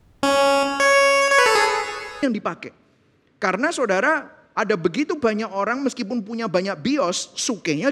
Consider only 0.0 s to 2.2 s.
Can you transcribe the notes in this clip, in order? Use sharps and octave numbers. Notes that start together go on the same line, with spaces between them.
C#4
C#5
C#5
B4
A4
G#4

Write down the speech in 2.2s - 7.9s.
yang dipakai. Karena saudara ada begitu banyak orang meskipun punya banyak bios, sukenya